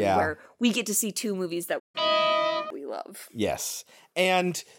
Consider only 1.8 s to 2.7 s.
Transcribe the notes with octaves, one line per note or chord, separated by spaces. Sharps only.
E4 D#5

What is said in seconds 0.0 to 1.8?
Yeah. where we get to see two movies that